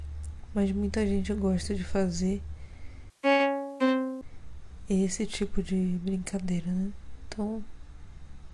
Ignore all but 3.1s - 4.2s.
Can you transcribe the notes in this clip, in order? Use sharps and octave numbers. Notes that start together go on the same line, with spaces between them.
C#4
C4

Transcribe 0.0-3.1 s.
Mas muita gente gosta de fazer